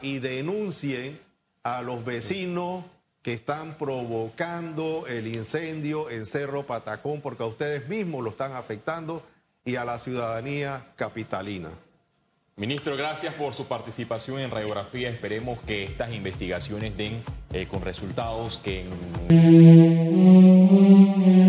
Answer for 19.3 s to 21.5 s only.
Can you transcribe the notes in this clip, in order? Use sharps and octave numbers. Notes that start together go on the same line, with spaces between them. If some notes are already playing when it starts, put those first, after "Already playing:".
Already playing: E3
F#3
G3
F#3